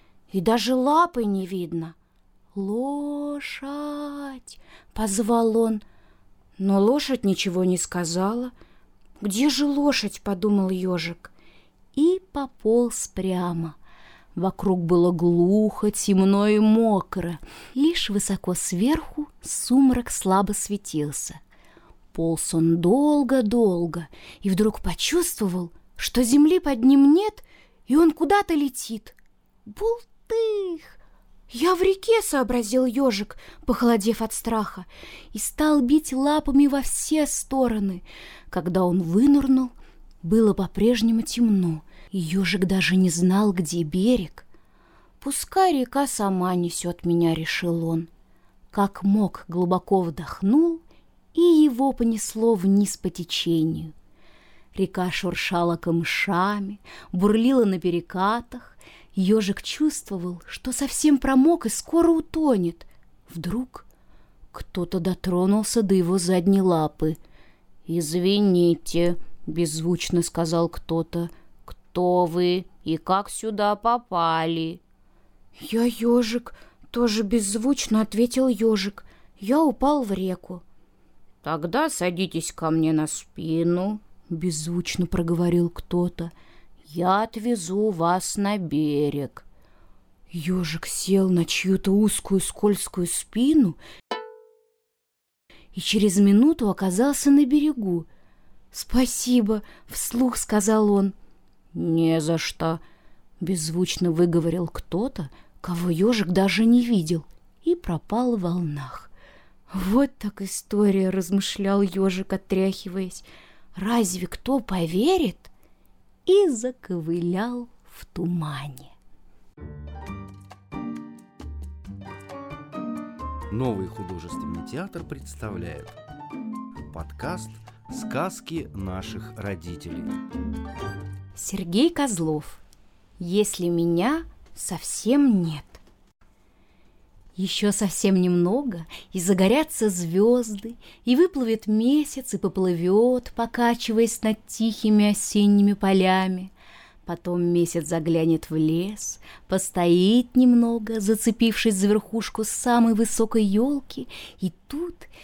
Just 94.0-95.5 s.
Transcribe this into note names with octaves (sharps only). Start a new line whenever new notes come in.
A4 B4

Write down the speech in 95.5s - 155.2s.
и через минуту оказался на берегу. «Спасибо»,— вслух сказал он. «Не за что», Беззвучно выговорил кто-то, кого ежик даже не видел, и пропал в волнах. Вот так история, размышлял ежик, отряхиваясь. Разве кто поверит? И заковылял в тумане. Новый художественный театр представляет подкаст «Сказки наших родителей». Сергей Козлов– если меня совсем нет. Еще совсем немного, и загорятся звезды, и выплывет месяц, и поплывет, покачиваясь над тихими осенними полями. Потом месяц заглянет в лес, постоит немного, зацепившись за верхушку самой высокой елки, и тут